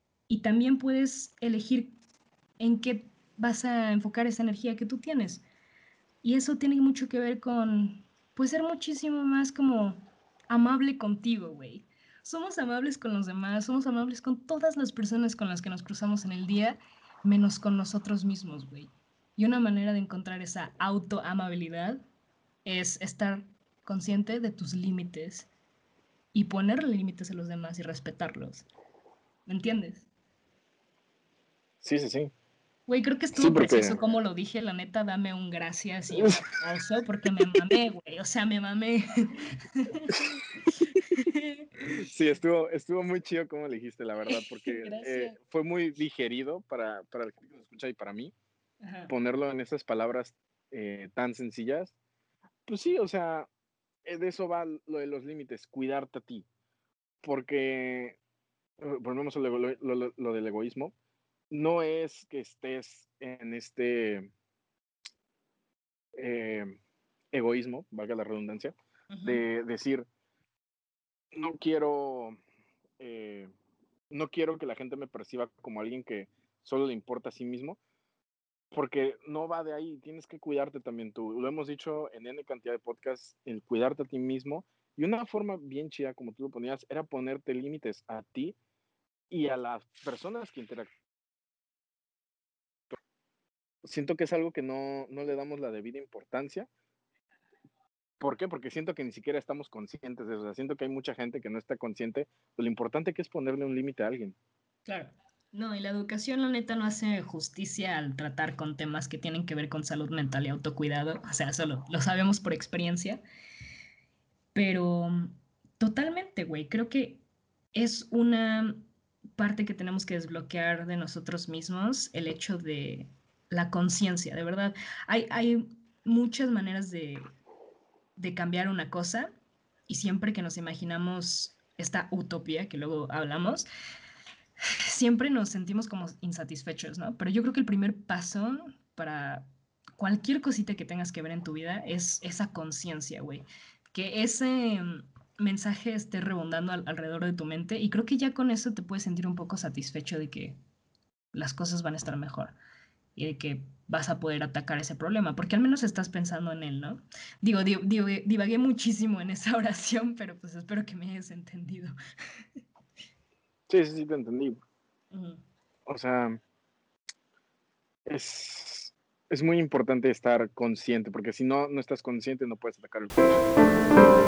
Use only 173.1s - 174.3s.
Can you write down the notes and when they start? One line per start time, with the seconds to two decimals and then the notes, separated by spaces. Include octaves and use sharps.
173.17 C4 E4
173.57 A3 D4
173.91 D4
173.97 G3 C4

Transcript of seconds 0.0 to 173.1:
y también puedes elegir en qué vas a enfocar esa energía que tú tienes. Y eso tiene mucho que ver con, pues, ser muchísimo más como amable contigo, güey. Somos amables con los demás, somos amables con todas las personas con las que nos cruzamos en el día, menos con nosotros mismos, güey. Y una manera de encontrar esa autoamabilidad es estar consciente de tus límites y ponerle límites a los demás y respetarlos. ¿Me entiendes? Sí, sí, sí. Güey, creo que estuvo preciso como lo dije, la neta, dame un gracias y un aplauso porque me mamé, güey, o sea, me mamé. Sí, estuvo, estuvo muy chido como le dijiste, la verdad, porque eh, fue muy digerido para, para el que nos escucha y para mí, ponerlo en esas palabras eh, tan sencillas. Pues sí, o sea, eh, de eso va lo de los límites, cuidarte a ti, porque, volvemos a lo del egoísmo, no es que estés en este eh, egoísmo, valga la redundancia, de decir, no quiero, eh, no quiero que la gente me perciba como alguien que solo le importa a sí mismo, porque no va de ahí, tienes que cuidarte también tú. Lo hemos dicho en N cantidad de podcasts, el cuidarte a ti mismo. Y una forma bien chida, como tú lo ponías, era ponerte límites a ti y a las personas que interactúan siento que es algo que no, no le damos la debida importancia, ¿Por qué? Porque siento que ni siquiera estamos conscientes de eso. O sea, siento que hay mucha gente que no está consciente de lo importante que es ponerle un límite a alguien. Claro. No, y la educación, la neta, no hace justicia al tratar con temas que tienen que ver con salud mental y autocuidado. O sea, solo lo sabemos por experiencia. Pero totalmente, güey. Creo que es una parte que tenemos que desbloquear de nosotros mismos, el hecho de la conciencia, de verdad. Hay, hay muchas maneras de, de cambiar una cosa y siempre que nos imaginamos esta utopía que luego hablamos, siempre nos sentimos como insatisfechos, ¿no? Pero yo creo que el primer paso para cualquier cosita que tengas que ver en tu vida es esa conciencia, güey. Que ese mensaje esté rebondando alrededor de tu mente y creo que ya con eso te puedes sentir un poco satisfecho de que las cosas van a estar mejor y de que vas a poder atacar ese problema, porque al menos estás pensando en él, ¿no? Digo, divagué muchísimo en esa oración, pero pues espero que me hayas entendido. Sí, sí, sí, te entendí. O sea, es, es muy importante estar consciente, porque si no, no estás consciente no puedes atacar el